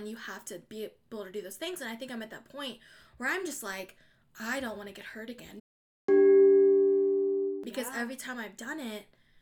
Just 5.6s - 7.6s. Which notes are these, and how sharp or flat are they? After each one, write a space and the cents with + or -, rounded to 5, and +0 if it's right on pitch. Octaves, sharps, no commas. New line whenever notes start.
D4 -10 G4 +0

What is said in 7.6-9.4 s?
Because Yeah. every time I've done it,